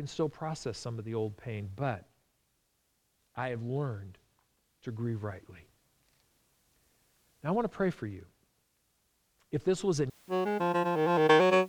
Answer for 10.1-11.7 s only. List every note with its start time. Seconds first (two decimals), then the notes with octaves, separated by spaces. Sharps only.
10.30 F#3
10.45 G#3
10.60 F3
10.74 F3
10.84 F3
10.96 D#3
11.07 F3
11.18 D#3
11.29 D#3
11.40 F#3
11.51 F#3